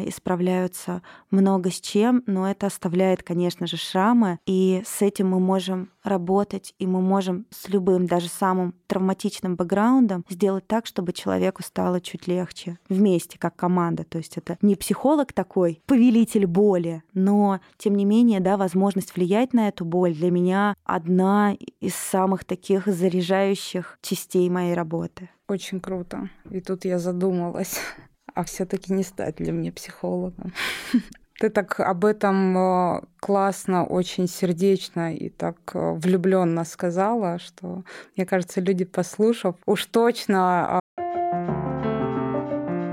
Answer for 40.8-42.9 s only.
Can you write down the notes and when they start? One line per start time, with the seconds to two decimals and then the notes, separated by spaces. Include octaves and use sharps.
40.98 F4
41.15 F4
41.32 F3
41.48 D2
41.66 C4
41.83 A3
42.00 C3
42.17 C3
42.34 D4
42.51 D4
42.68 F3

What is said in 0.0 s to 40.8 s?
и справляются много с чем, но это оставляет, конечно же, шрамы, и с этим мы можем работать, и мы можем с любым, даже самым травматичным бэкграундом сделать так, чтобы человеку стало чуть легче вместе, как команда. То есть это не психолог такой, повелитель боли, но, тем не менее, да, возможность влиять на эту боль для меня одна из самых таких заряжающих частей моей работы. Очень круто. И тут я задумалась, а все-таки не стать ли мне психологом? Ты так об этом э, классно, очень сердечно и так влюбленно сказала, что, мне кажется, люди, послушав, уж точно